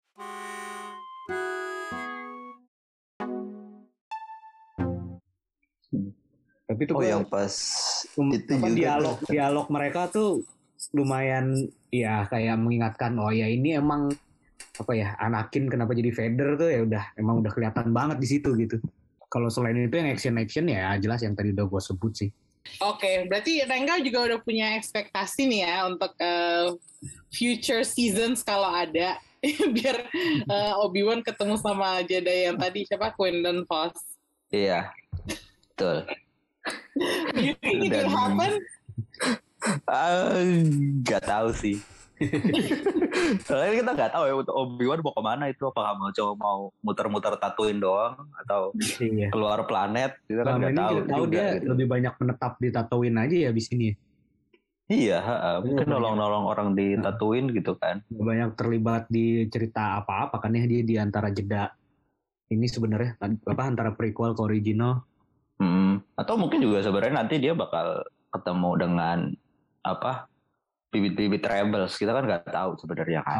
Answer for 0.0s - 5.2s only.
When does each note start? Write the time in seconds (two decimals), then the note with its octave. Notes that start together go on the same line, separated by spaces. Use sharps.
0.18 G#3 F#4 G4 C6
1.29 E4 F#4 G#4 F#6
1.91 B3 C#6
3.20 G#3 B3 F#4
4.11 A5
4.78 F#2 A#2 F3 C4